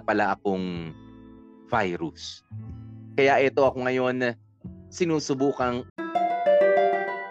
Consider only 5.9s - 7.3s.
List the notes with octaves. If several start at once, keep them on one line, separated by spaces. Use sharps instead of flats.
E4
F5
B4
D5
G4
F5
G4
B4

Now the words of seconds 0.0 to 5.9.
pala akong virus. Kaya ito ako ngayon sinusubukang